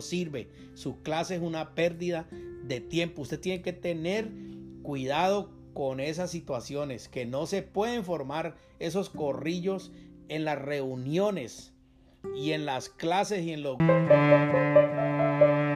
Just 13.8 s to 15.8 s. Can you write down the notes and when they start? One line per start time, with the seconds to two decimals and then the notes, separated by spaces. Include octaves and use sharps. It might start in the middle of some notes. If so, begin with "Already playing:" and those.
Already playing: E3
13.89 C5
14.10 D3 D5
14.31 D5
14.53 D3 C5
14.75 D5
14.97 D3 E5
15.19 E5
15.41 D5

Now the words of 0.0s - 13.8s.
sirve, su clase es una pérdida de tiempo, usted tiene que tener cuidado con esas situaciones, que no se pueden formar esos corrillos en las reuniones y en las clases y en los